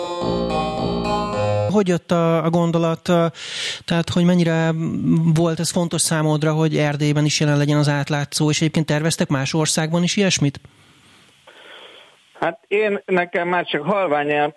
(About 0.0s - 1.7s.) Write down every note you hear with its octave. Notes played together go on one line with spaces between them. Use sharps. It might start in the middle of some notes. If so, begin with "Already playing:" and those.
Already playing: F3
A#1
D#3
A#1
G#3
G#2